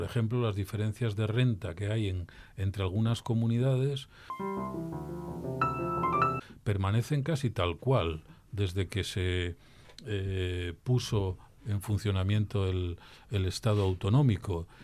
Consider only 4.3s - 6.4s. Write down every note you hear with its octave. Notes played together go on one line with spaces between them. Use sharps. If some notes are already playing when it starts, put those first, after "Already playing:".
Already playing: C6
G3
C2
E3
D2
F3
E1
C3
D2 E6
F3
E1
C6
C3 D6
E6